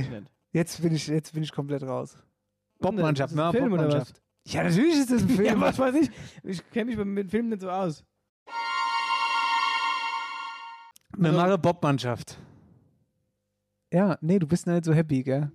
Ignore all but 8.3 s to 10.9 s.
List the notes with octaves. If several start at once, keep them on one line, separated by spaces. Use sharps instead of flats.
A#5 C6 C#6 F6